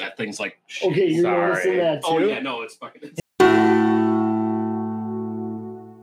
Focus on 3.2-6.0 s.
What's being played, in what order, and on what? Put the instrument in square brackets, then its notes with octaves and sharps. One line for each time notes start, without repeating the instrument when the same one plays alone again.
[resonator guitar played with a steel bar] A2 [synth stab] F#4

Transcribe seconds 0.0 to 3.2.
that thing's like. Okay, you're Sorry. noticing that oh, too. Oh yeah, no, it's fucking. It's